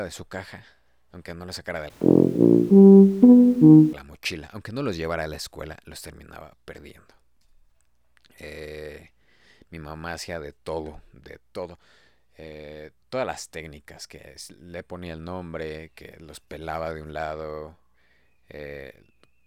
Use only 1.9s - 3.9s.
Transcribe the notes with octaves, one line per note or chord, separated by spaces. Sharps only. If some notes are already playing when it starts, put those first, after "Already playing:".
F1
A#1
G3
B3
D#3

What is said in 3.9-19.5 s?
la mochila, aunque no los llevara a la escuela, los terminaba perdiendo. Eh, mi mamá hacía de todo, de todo. Eh, todas las técnicas, que le ponía el nombre, que los pelaba de un lado, eh,